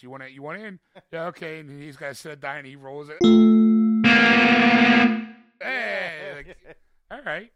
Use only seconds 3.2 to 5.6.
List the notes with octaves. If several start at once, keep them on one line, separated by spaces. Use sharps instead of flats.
A3 F4
A#3 B3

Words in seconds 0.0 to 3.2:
You want to, you want in? yeah, okay. And he's got set of die, and he rolls it.